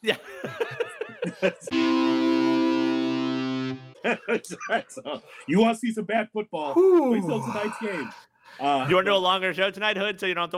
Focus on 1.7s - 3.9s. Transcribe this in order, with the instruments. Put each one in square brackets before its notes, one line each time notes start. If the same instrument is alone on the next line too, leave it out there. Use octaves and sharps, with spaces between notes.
[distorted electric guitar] C3 [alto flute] E4